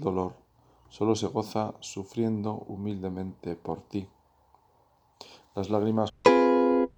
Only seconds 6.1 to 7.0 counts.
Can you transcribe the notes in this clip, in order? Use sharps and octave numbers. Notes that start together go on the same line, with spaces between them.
C4 F4 G#4 B4